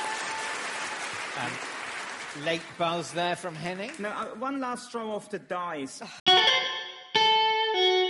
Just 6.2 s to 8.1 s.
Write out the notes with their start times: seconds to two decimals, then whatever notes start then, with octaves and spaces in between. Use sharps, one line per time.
6.28 F#4
6.37 A4
6.47 C5
7.16 A4
7.74 F#4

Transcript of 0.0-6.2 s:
Late buzz there from Henning. Now, uh, one last throw off the dice.